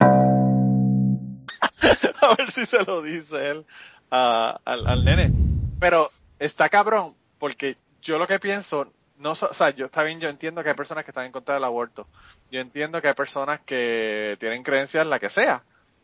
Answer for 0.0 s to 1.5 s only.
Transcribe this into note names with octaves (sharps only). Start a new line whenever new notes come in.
C2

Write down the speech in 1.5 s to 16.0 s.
a ver si se lo dice él a- al, al nene. Pero está cabrón, porque yo lo que pienso, no, o sea, yo está bien, yo entiendo que hay personas que están en contra del aborto. Yo entiendo que hay personas que tienen creencias en la que sea.